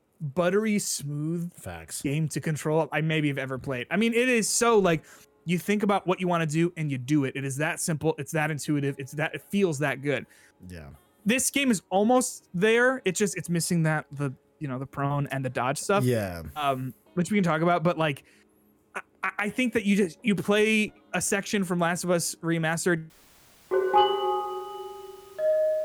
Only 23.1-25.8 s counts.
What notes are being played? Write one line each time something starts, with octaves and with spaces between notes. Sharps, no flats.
F#4 G#4 C5
F#4 G4 G#5 D#6 F#7
D#5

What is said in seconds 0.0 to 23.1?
buttery smooth Facts. game to control I maybe have ever played. I mean, it is so like you think about what you want to do and you do it. It is that simple. It's that intuitive. It's that it feels that good. Yeah. This game is almost there. It's just it's missing that the you know the prone and the dodge stuff. Yeah. Um, which we can talk about. But like, I, think that you just you play a section from Last of Us Remastered.